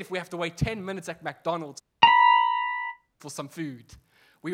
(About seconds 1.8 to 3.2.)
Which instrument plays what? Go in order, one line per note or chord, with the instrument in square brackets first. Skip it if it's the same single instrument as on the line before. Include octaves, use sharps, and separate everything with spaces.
[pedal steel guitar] A#5 B5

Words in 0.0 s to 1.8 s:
if we have to wait 10 minutes at McDonald's